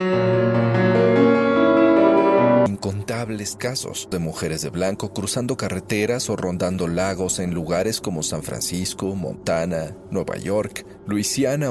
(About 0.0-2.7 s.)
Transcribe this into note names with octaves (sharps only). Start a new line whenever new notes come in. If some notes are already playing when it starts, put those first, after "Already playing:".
Already playing: F#3
A#2
A#2
A#2
F#3
A#3
C#4
C#4
E4
E4
G3
G3
B2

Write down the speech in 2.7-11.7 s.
incontables casos de mujeres de blanco cruzando carreteras o rondando lagos en lugares como San Francisco, Montana, Nueva York, Luisiana